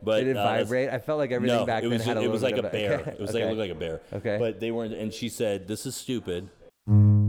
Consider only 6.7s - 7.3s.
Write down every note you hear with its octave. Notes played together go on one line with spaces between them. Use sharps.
G#2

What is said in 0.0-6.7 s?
but Did it uh, vibrate? I felt like everything no, back it then was had a it was like a bear. Okay. It was okay. like it looked like a bear. Okay. But they weren't, and she said, "This is stupid."